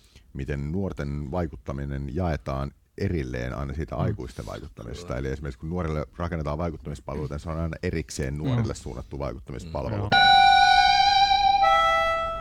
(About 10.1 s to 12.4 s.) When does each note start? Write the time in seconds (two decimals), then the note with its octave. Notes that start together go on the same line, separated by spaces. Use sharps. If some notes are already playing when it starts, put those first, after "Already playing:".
10.13 F#5 G5
11.63 E5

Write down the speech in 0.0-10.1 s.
miten nuorten vaikuttaminen jaetaan erilleen aina siitä mm. aikuisten vaikuttamisesta. Eli esimerkiksi kun nuorille rakennetaan vaikuttamispalveluita, niin se on aina erikseen nuorille mm. suunnattu vaikuttamispalvelu.